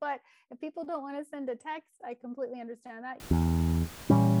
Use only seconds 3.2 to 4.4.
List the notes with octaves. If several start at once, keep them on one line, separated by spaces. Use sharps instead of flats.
E2
A#2 E3 G3 C#4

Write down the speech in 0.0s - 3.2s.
But if people don't want to send a text, I completely understand that.